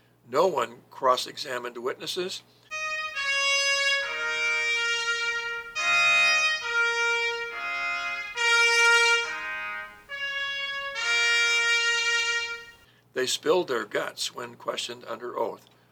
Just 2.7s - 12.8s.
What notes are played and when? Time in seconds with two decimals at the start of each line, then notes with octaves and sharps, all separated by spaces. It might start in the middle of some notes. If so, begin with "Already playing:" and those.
Already playing: D#5
3.16 C#5
4.02 G#3 D#4 A#4
5.75 G#3 C#4 F4 D#5
6.62 A#4
7.50 G#3 C#4 F4 G#4
8.36 A#4
9.23 G#3 D#4
10.09 C#5
10.96 G#3 F4 A#4